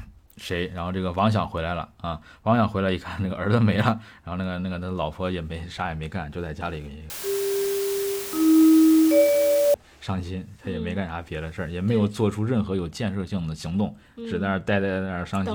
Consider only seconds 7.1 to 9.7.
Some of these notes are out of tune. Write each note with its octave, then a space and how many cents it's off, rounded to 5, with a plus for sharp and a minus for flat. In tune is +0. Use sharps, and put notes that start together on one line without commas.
G4 +20
D#4 +40
D5 -35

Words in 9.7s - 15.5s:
伤心，他也没干啥别的事儿，也没有做出任何有建设性的行动，只在那儿待在那儿伤心。